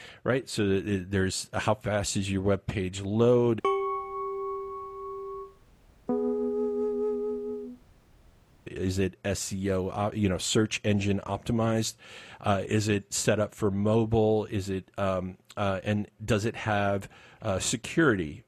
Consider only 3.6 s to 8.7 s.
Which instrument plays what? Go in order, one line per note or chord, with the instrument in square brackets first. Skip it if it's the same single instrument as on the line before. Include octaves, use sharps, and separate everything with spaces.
[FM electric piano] G4 C#6
[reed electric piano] B3 [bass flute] G#4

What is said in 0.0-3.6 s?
right? So there's how fast is your web page load?